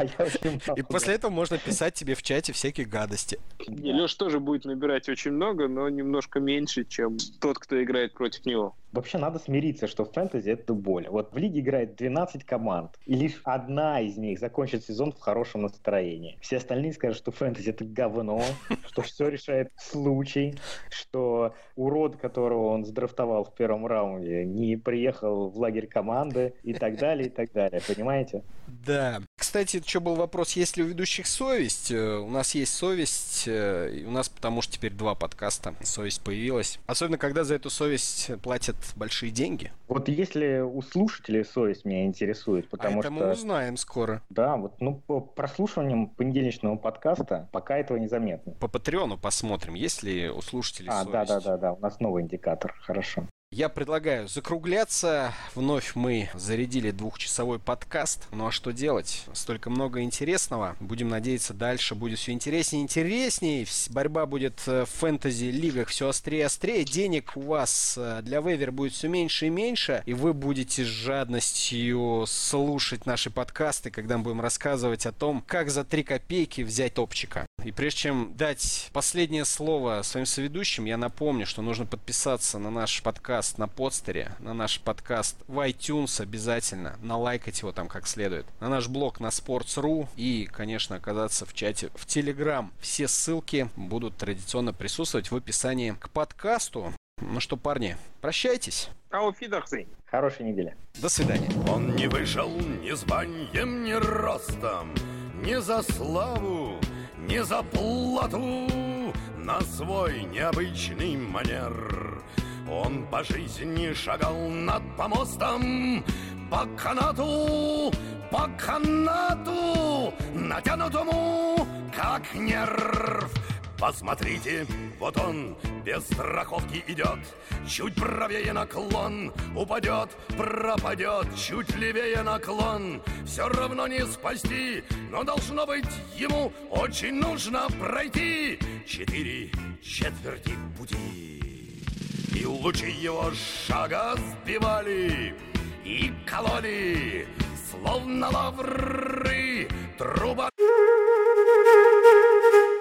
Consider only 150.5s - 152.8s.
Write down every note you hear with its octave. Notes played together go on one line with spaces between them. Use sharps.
G#4
A#4
G#4
A#4
G#4
A#4
G#4
A#4
G#4
A#4
G#4
A#4
G#4
A#4
G#4
A#4
G#4
A#4
G#4
A#4
G#4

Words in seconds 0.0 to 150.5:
я очень мало. И после этого можно писать тебе в чате всякие гадости. Да. Леш тоже будет набирать очень много, но немножко меньше, чем тот, кто играет против него. Вообще надо смириться, что в фэнтези это боль. Вот в лиге играет 12 команд, и лишь одна из них закончит сезон в хорошем настроении. Все остальные скажут, что фэнтези это говно, что все решает случай, что урод, которого он сдрафтовал в первом раунде, не приехал в лагерь команды и так далее, и так далее. Понимаете? Да. Кстати, еще был вопрос, есть ли у ведущих совесть? Э, У нас есть совесть, э, у нас потому что теперь два подкаста, совесть появилась. Особенно, когда за эту совесть платят большие деньги. Вот если у слушателей совесть меня интересует, А потому это мы что... узнаем скоро. Да, вот, ну, по прослушиваниям понедельничного подкаста пока этого незаметно. По Патреону посмотрим, есть ли у слушателей А, совесть. да, да, да, да, у нас новый индикатор, хорошо. Я предлагаю закругляться. Вновь мы зарядили двухчасовой подкаст. Ну а что делать? Столько много интересного. Будем надеяться, дальше будет все интереснее и интереснее. Борьба будет э, в фэнтези-лигах все острее и острее. Денег у вас э, для вейвер будет все меньше и меньше. И вы будете с жадностью слушать наши подкасты, когда мы будем рассказывать о том, как за 3 копейки взять топчика. И прежде чем дать последнее слово своим соведущим, я напомню, что нужно подписаться на наш подкаст на подстере, на наш подкаст в iTunes обязательно, налайкать его там как следует, на наш блог на Sports.ru и, конечно, оказаться в чате в Telegram. Все ссылки будут традиционно присутствовать в описании к подкасту. Ну что, парни, прощайтесь. Ауфидахзейн. Хорошей недели. До свидания. Он не вышел ни званием, ни ростом, ни за славу, ни за плату на свой необычный манер. Он по жизни шагал над помостом, по канату, по канату, натянутому, как нерв. Посмотрите, вот он без страховки идет, чуть правее наклон, упадет, пропадет, чуть левее наклон, все равно не спасти, но должно быть ему очень нужно пройти четыре четверти пути. И лучи его шага сбивали и кололи, словно лавры. Труба